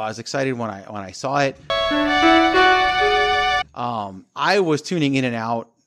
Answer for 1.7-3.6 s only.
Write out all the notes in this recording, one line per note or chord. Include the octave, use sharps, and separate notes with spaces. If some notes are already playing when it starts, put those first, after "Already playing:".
Already playing: C#5 E5
D4
D5 F#5
E4
F#4 D5 F#5
G#4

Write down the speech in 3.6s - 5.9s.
Um, I was tuning in and out